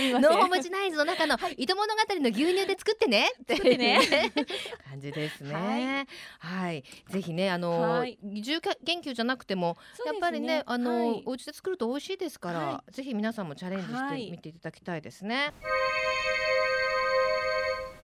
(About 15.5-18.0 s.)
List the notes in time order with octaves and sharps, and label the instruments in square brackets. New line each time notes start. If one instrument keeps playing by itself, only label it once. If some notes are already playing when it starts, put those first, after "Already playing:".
[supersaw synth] C5 D#5 C#7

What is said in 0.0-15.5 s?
ノーホモジナイズの中の 糸物語の牛乳で作ってね。作ってね。感じですね。はい。ぜひねあの自由研究じゃなくてもやっぱりねあのお家で作ると美味しいですからぜひ皆さんもチャレンジしてみていただきたいですね。